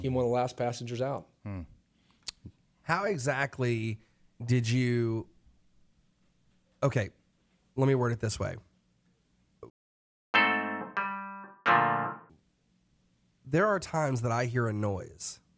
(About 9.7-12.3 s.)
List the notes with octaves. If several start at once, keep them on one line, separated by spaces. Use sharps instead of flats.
G#2 A3 C4 A4 C5
G3
A#2 D3 F3 A3 A#3